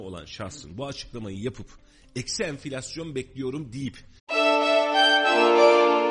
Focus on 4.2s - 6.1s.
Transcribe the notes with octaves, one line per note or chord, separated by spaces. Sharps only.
D4 A4 E5 E6
E5 E6
G5 G6
A#3 D4 F4 A4 E5 E6
D5 D6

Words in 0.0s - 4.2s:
olan şahsın bu açıklamayı yapıp eksi enflasyon bekliyorum deyip